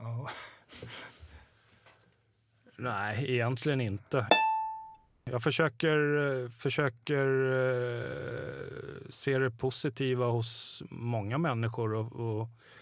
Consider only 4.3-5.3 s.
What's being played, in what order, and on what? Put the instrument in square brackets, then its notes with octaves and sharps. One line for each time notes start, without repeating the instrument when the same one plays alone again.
[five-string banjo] A5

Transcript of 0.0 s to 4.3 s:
Ja. Nej, egentligen inte.